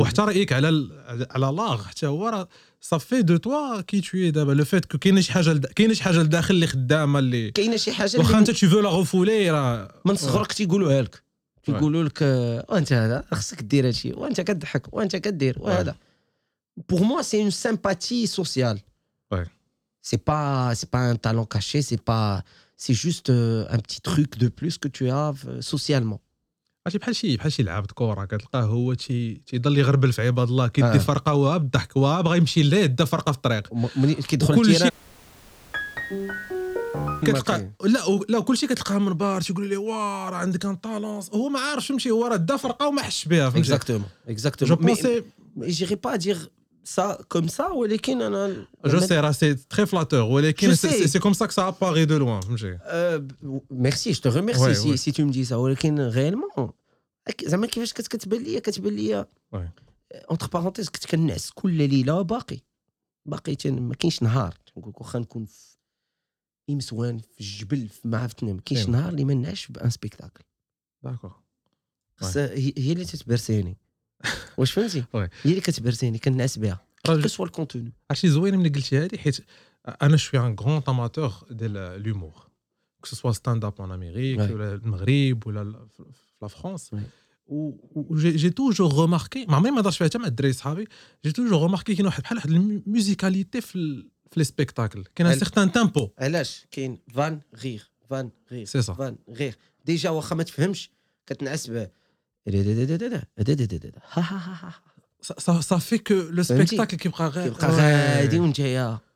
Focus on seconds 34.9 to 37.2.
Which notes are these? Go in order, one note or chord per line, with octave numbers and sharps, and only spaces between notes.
G#6
A#6
G3
F#6
F#4
A#4
D2
D#6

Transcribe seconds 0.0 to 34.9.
وحتى رايك على ال- على لاغ حتى هو راه صافي دو توا كي تو دابا لو فيت كو كاينه شي حاجه لد- كاينه شي حاجه لداخل اللي خدامه اللي كاينه شي حاجه واخا اللي انت تو فو لا غوفولي راه من صغرك تيقولوها لك تيقولوا لك آه، وانت هذا خصك دير هادشي وانت كضحك وانت كدير وهذا Pour moi, c'est une sympathie sociale. C'est pas, c'est pas un talent caché, c'est pas, c'est juste euh, un petit truc de plus que tu as euh, socialement. عرفتي بحال شي بحال شي لعابه كره كتلقاه هو تي تيضل يغربل في عباد الله كيدي آه. فرقه وها بالضحك وها بغا يمشي ليه دا فرقه في الطريق ملي كيدخل كل شيء